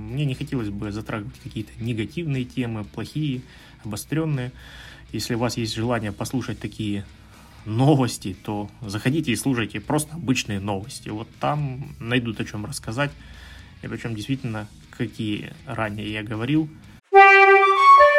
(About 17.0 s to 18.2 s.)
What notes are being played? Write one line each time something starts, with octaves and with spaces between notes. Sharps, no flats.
G4
G4
D6
C#6
D5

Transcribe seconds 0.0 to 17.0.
Мне не хотелось бы затрагивать какие-то негативные темы, плохие, обостренные. Если у вас есть желание послушать такие новости, то заходите и слушайте просто обычные новости. Вот там найдут о чем рассказать. И причем действительно, какие ранее я говорил,